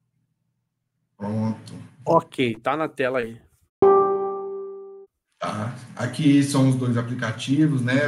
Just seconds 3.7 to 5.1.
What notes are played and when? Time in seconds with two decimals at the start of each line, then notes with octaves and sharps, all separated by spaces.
3.82 G4